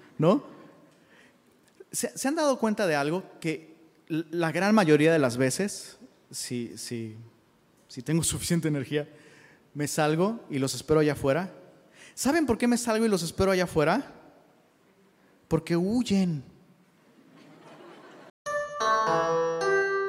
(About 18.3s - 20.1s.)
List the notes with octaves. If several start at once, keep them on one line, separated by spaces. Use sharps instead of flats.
D5
A3
E3
G4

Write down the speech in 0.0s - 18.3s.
¿no? ¿Se, ¿Se, han dado cuenta de algo? Que la gran mayoría de las veces, si, si, si tengo suficiente energía, me salgo y los espero allá afuera. ¿Saben por qué me salgo y los espero allá afuera? Porque huyen.